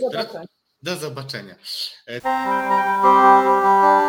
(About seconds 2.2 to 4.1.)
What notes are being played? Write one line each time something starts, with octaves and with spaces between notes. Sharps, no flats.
C4 A#5
G3
G5
G3
A#5
G5
G3
C4 G4
G3
G3
G3
D4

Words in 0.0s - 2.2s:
zobaczenia. Do zobaczenia. E,